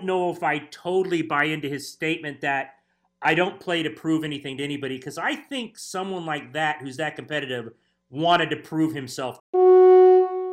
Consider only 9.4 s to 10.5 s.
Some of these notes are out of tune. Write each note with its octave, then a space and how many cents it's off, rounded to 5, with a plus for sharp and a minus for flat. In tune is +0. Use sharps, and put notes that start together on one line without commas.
F#4 -5